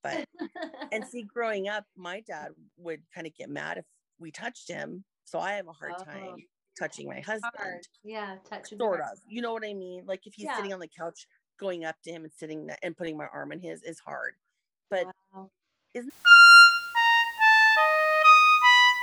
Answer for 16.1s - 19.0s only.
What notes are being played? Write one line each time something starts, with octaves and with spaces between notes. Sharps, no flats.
F6
A#5
A5
D#5
D#6
B5